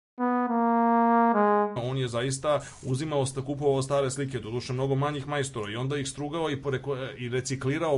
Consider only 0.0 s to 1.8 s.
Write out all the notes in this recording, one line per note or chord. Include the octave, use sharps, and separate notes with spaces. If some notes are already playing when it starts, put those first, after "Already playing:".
B3
A#3
G#3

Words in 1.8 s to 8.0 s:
on je zaista uzimao, kupovao stare slike, doduše mnogo manjih majstora i onda ih strugao i, poreko, i reciklirao